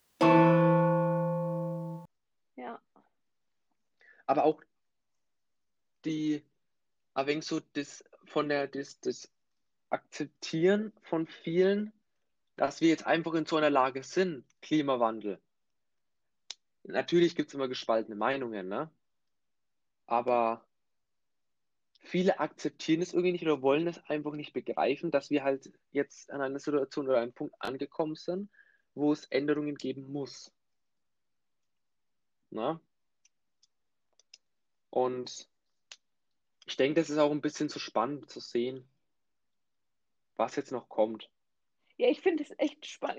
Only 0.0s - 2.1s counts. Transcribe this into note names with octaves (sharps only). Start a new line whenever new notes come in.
E3 E4 C5 A5 C#6